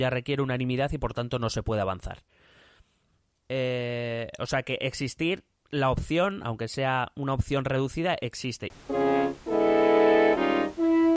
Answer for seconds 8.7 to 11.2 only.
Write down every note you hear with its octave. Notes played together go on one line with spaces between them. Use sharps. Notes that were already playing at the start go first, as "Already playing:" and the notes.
F2 C#3 C4 C#4 F4 G#4
D3 G#3 B3 E4 A4
D#3 G3 G#3 C#4 D#4 F4
E4